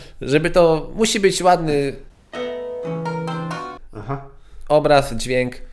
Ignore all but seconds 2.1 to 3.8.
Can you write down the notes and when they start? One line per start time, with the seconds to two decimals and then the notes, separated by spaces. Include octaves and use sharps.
2.33 A3 B3 D#5 E5 F#5 A#5
2.83 C#2 E3 C#4
3.05 A#4
3.27 C4 D4 C5
3.51 B2 F4 F#4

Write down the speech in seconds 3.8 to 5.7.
Aha. obraz, dźwięk